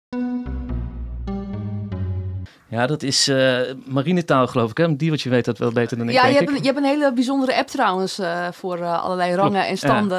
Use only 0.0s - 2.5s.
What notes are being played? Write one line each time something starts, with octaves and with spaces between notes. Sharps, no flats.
B3
C2
A#1
G3
G#2
F#2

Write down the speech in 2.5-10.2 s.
Ja, dat is eh, marinetaal geloof ik. Hè? Die wat je weet dat wel beter dan ik, Ja, je hebt, ik. een, je hebt een hele bijzondere app trouwens eh, voor eh, allerlei rangen en standen